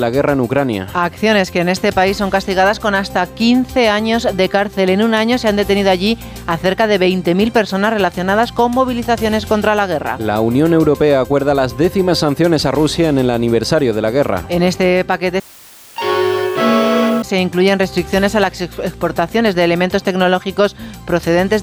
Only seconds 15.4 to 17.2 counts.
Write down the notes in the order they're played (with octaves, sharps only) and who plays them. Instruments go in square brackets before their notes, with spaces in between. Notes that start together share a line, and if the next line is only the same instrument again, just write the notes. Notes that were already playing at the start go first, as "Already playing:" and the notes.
[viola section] F#4 C#5 [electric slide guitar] G#4 A#5
[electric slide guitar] D3 B4 [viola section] A#3 G#4 C#5 [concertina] E5